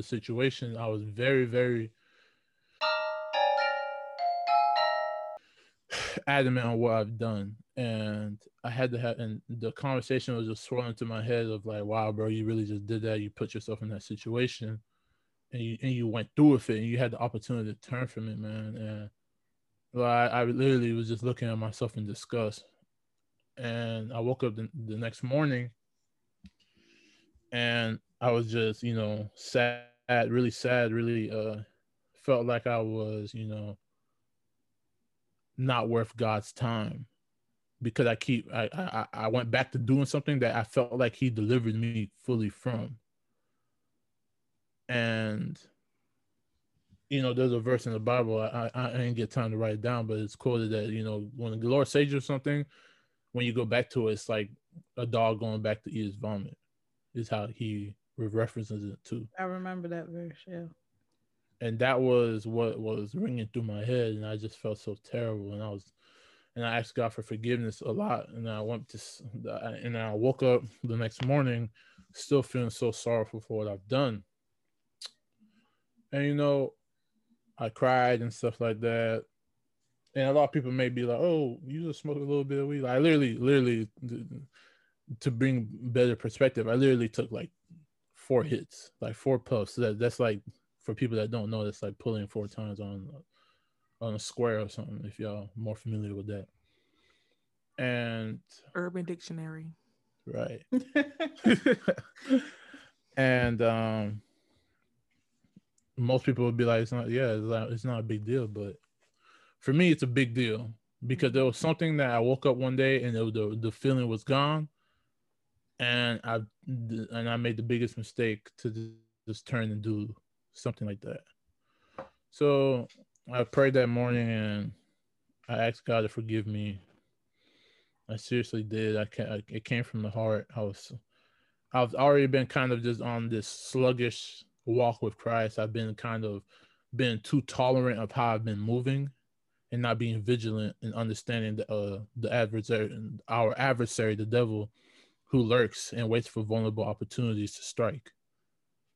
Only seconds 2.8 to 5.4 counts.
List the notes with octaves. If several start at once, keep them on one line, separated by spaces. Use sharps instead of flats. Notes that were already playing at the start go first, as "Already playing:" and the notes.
D#5 A5 A#5 D6 D#6 F6
C#5 D5 G5 G#5 A#5
F6 A6 A#6 D7 F7
F5
F5 G#5 E6
D#5 E5 A#5 E6